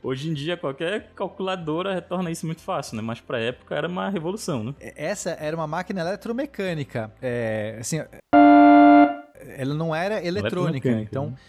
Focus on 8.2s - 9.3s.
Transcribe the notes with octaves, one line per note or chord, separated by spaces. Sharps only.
D4 F5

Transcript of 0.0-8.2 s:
Hoje em dia, qualquer calculadora retorna isso muito fácil, né? Mas pra época era uma revolução, né? Essa era uma máquina eletromecânica. É, assim,